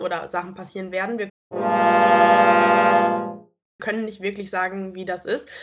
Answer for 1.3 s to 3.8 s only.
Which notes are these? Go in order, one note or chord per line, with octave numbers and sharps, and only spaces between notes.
G2 A#2 F3 G#3